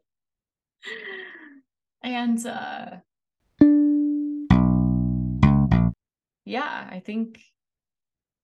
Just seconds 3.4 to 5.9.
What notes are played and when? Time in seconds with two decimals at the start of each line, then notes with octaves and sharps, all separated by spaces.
3.61 D4
4.50 B1
5.42 C#2
5.71 A#1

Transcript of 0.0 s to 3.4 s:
and uh